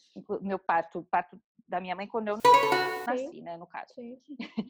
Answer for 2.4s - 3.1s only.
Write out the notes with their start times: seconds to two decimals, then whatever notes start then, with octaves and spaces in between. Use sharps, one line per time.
2.45 B4
2.54 C#5
2.63 A4
2.72 F#4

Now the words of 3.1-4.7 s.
nasci, né, no caso. Sim.